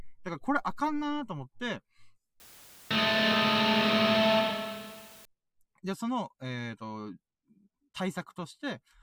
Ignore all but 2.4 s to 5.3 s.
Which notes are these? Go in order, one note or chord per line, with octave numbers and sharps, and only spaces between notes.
G#3 A3